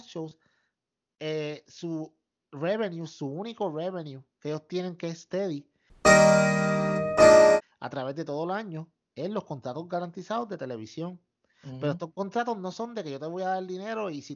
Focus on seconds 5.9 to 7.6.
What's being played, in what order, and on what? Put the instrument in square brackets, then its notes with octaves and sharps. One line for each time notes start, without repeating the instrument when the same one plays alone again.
[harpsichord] D#3 G3 A#3 D#4 A#4 [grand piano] D#5
[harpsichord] G#2 F3 A#3 D4 [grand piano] D#5